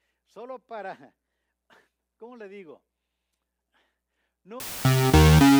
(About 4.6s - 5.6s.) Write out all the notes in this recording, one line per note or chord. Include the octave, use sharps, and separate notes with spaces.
C3
D#2 D#3
C#3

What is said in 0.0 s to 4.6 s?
Solo para, ¿cómo le digo? No